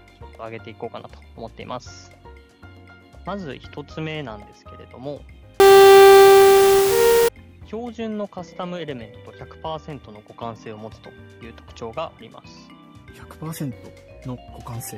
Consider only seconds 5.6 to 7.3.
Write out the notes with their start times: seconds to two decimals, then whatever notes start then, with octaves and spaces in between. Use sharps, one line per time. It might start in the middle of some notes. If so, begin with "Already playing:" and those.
Already playing: G4
6.92 A#4